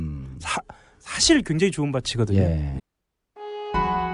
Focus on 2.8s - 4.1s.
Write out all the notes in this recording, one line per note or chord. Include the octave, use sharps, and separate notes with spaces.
G#4
F3 F#4 B5